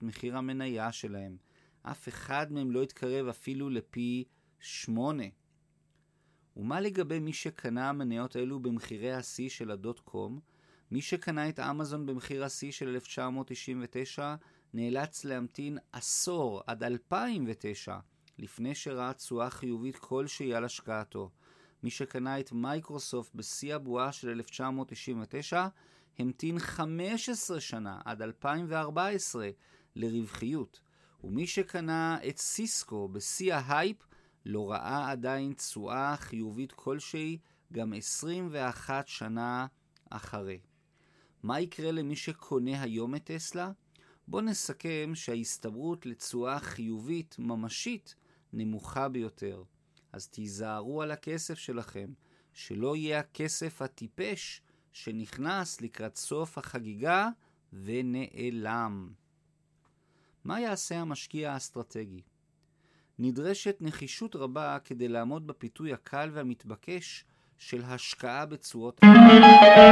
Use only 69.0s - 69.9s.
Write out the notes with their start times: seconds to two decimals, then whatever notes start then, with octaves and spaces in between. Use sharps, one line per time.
69.03 G#3
69.15 A#3
69.27 A3
69.43 G#5
69.62 D#5
69.76 A3